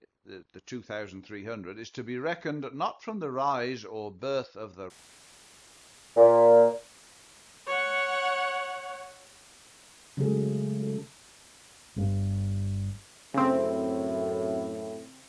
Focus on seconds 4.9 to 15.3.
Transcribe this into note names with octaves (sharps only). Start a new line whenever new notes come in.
A#2
C#5 F#5
C#3 F#3 G#3 A3 G#4 A4
A4
G1 G2
F#2 A2 C#3 C4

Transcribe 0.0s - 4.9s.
the, the 2300 is to be reckoned not from the rise or birth of the